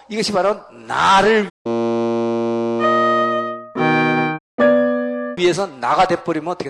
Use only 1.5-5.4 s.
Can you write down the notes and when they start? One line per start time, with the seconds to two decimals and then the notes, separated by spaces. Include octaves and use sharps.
1.66 A#2
2.80 D#5
3.77 B2 D#3 G5
4.58 B3 D5 G#6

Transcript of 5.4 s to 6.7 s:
위해서 나가 돼버리면 어떻게